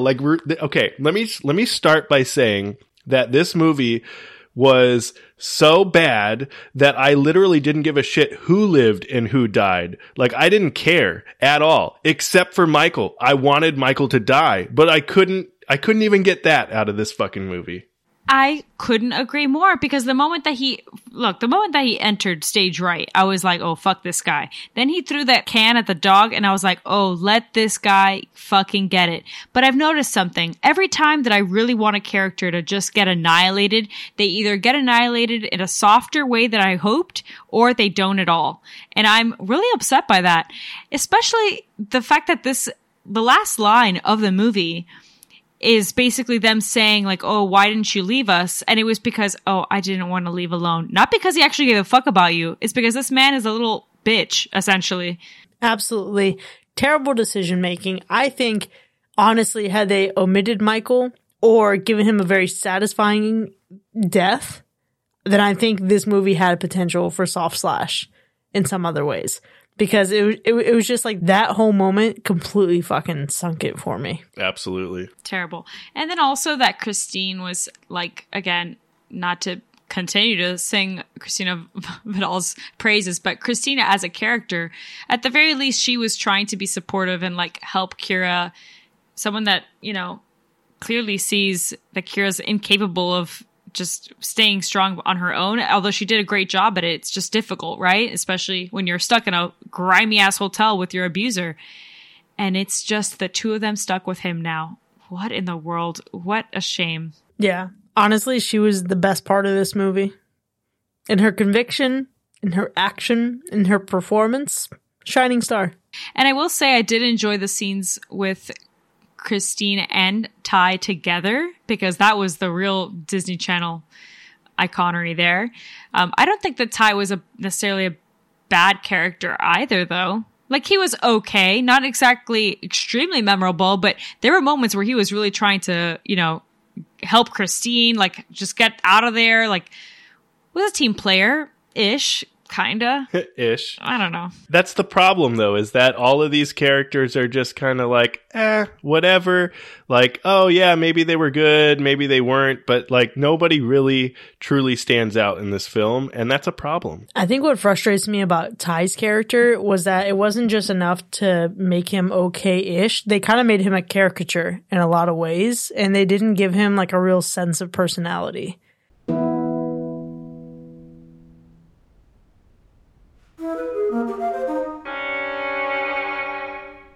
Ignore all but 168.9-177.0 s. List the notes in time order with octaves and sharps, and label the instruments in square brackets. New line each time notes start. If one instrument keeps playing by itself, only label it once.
[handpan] E3 B3 E4 B4
[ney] E4
B4
G#4
A#3
G4
F5
C5
D#4
[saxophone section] G2 C#4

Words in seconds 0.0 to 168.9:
Like, okay, let me, let me start by saying that this movie was so bad that I literally didn't give a shit who lived and who died. Like I didn't care at all, except for Michael. I wanted Michael to die, but I couldn't, I couldn't even get that out of this fucking movie. I couldn't agree more because the moment that he look, the moment that he entered stage right, I was like, "Oh fuck this guy." Then he threw that can at the dog and I was like, "Oh, let this guy fucking get it." But I've noticed something. Every time that I really want a character to just get annihilated, they either get annihilated in a softer way than I hoped or they don't at all. And I'm really upset by that. Especially the fact that this the last line of the movie is basically them saying like, "Oh, why didn't you leave us?" And it was because, "Oh, I didn't want to leave alone." Not because he actually gave a fuck about you. It's because this man is a little bitch, essentially. Absolutely terrible decision making. I think, honestly, had they omitted Michael or given him a very satisfying death, then I think this movie had potential for soft slash in some other ways. Because it, was- it, it was just like that whole moment completely fucking sunk it for me. Absolutely. Terrible. And then also that Christine was like, again, not to continue to sing Christina Vidal's praises, but Christina as a character, at the very least, she was trying to be supportive and like help Kira, someone that, you know, clearly sees that Kira's incapable of just staying strong on her own. Although she did a great job at it, it's just difficult, right? Especially when you're stuck in a grimy ass hotel with your abuser. And it's just the two of them stuck with him now. What in the world? What a shame. Yeah. Honestly, she was the best part of this movie. In her conviction, in her action, in her performance, shining star. And I will say I did enjoy the scenes with Christine and Ty together because that was the real Disney Channel iconery there. Um, I don't think that Ty was a necessarily a bad character either, though. Like he was okay, not exactly extremely memorable, but there were moments where he was really trying to, you know, help Christine, like just get out of there. Like was a team player ish. Kinda. ish. I don't know. That's the problem, though, is that all of these characters are just kind of like, eh, whatever. Like, oh, yeah, maybe they were good, maybe they weren't, but like nobody really truly stands out in this film, and that's a problem. I think what frustrates me about Ty's character was that it wasn't just enough to make him okay-ish. They kind of made him a caricature in a lot of ways, and they didn't give him like a real sense of personality.